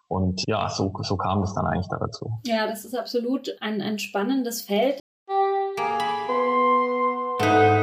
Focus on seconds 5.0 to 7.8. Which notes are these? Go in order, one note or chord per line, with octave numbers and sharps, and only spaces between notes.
G4
A#3 G#4
B5
B3 C6
G#2 A3 D#4 B4 F#5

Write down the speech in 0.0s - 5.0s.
Und ja, so, so kam es dann eigentlich dazu. Ja, das ist absolut ein, ein spannendes Feld,